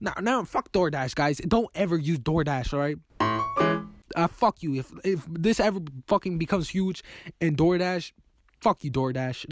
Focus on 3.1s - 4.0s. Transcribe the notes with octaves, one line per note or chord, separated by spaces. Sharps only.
A2 C6
C#6
E3 G#3 C#4 D6